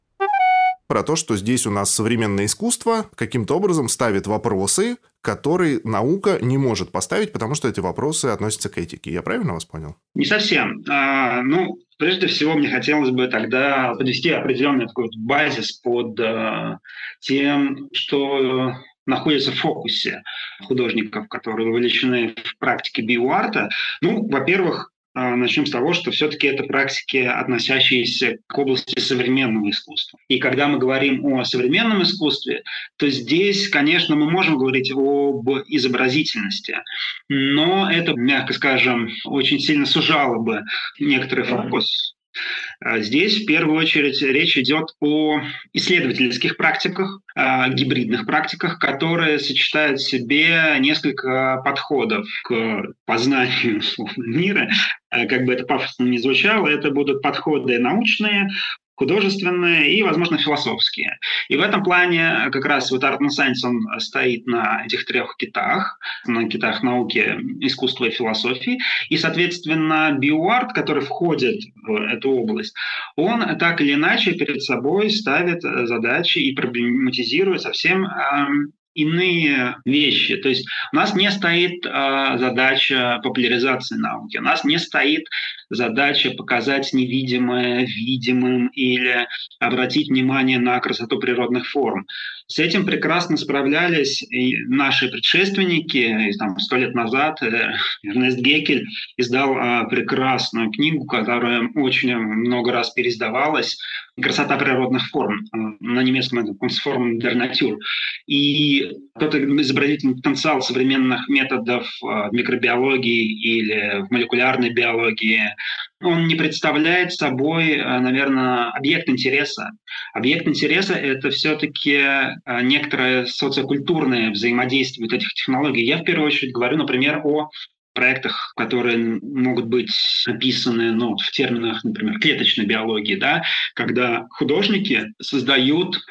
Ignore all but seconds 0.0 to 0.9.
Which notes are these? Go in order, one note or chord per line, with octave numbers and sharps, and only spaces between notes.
G4
G#5
G5
F#5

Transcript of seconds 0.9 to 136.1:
про то, что здесь у нас современное искусство, каким-то образом ставит вопросы, которые наука не может поставить, потому что эти вопросы относятся к этике. Я правильно вас понял? Не совсем. А, ну, прежде всего, мне хотелось бы тогда подвести определенный такой базис под а, тем, что находится в фокусе художников, которые вовлечены в практике биоарта. Ну, во-первых, а, начнем с того, что все-таки это практики, относящиеся к области современного искусства. И когда мы говорим о современном искусстве, то здесь, конечно, мы можем говорить об изобразительности, но это, мягко скажем, очень сильно сужало бы некоторый фокус здесь в первую очередь речь идет о исследовательских практиках, гибридных практиках, которые сочетают в себе несколько подходов к познанию мира. Как бы это пафосно не звучало, это будут подходы научные, художественные и, возможно, философские. И в этом плане как раз вот Art and Science, он стоит на этих трех китах, на китах науки, искусства и философии. И, соответственно, биоарт, который входит в эту область, он так или иначе перед собой ставит задачи и проблематизирует совсем иные вещи. То есть у нас не стоит э, задача популяризации науки, у нас не стоит задача показать невидимое видимым или обратить внимание на красоту природных форм. С этим прекрасно справлялись и наши предшественники. Там, сто лет назад э, Эрнест Гекель издал э, прекрасную книгу, которая очень много раз переиздавалась «Красота природных форм». Э, на немецком это «Kunstform der Natur». И тот изобразительный потенциал современных методов микробиологии или в молекулярной биологии, он не представляет собой, наверное, объект интереса. Объект интереса– это все-таки некоторое социокультурное взаимодействие этих технологий. Я в первую очередь говорю, например, о проектах, которые могут быть описаны ну, в терминах, например, клеточной биологии, да, когда художники создают